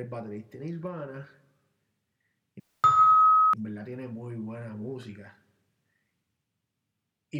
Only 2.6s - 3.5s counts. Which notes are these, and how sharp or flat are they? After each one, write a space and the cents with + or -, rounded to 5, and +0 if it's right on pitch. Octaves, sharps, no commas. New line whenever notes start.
D#6 +40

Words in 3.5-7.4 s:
en verdad tiene muy buena música. Y